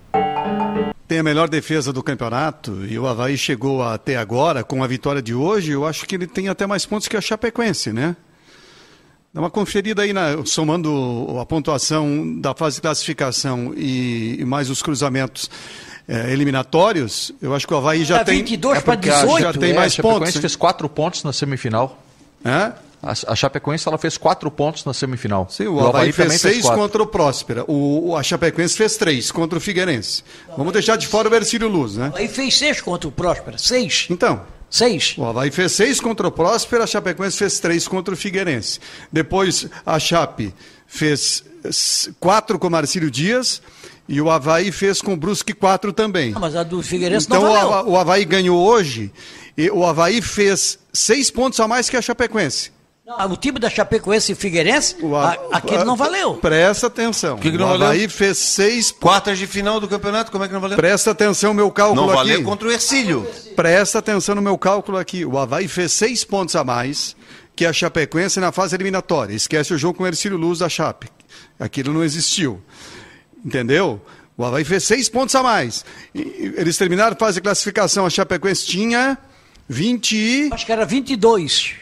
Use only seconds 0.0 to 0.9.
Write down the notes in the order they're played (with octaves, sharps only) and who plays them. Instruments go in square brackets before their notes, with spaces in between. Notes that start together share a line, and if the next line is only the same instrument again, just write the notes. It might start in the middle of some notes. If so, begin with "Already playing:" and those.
[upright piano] D3 [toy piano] G5
[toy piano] A5
[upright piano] G#3
[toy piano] A5
[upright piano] D3